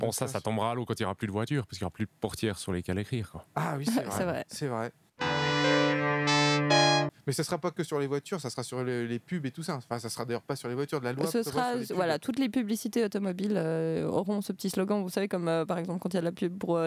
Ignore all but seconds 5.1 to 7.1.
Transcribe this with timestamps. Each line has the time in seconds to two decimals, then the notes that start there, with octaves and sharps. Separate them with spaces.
5.21 E2 D3 B4
5.64 C5
6.27 A4
6.70 F4 D5 D#5 G#5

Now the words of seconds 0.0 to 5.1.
Bon, de ça, ça classe. tombera à l'eau quand il n'y aura plus de voitures, parce qu'il n'y aura plus de portières sur lesquelles écrire. Quoi. Ah oui, c'est vrai. C'est vrai. C'est vrai.